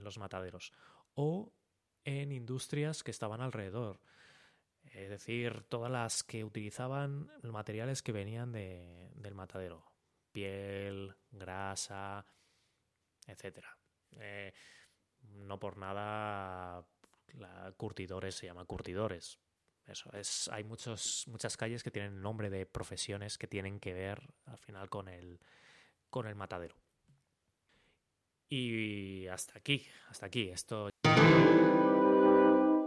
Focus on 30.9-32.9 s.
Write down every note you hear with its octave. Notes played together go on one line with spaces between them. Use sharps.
D#3
D3 E3 G3 C4 D#4 G4 B4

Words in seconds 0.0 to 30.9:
los mataderos o en industrias que estaban alrededor. Es decir, todas las que utilizaban materiales que venían de, del matadero. Piel, grasa, etc. Eh, no por nada curtidores se llama curtidores. Eso es, hay muchos, muchas calles que tienen nombre de profesiones que tienen que ver al final con el, con el matadero. Y hasta aquí, hasta aquí. Esto